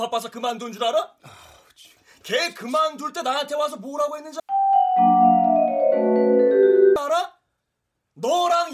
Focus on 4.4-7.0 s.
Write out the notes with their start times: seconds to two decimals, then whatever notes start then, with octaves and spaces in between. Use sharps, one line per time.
4.49 G5
4.73 F#5
4.96 F#3 A#3 D4 F#5
5.21 F5
5.44 E5
5.56 D#5
5.68 C#5
5.80 C5
5.92 A3 C#4 F#4 B4
6.16 B4
6.39 A4
6.51 G4
6.63 F#4
6.75 G4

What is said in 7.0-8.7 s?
알아? 너랑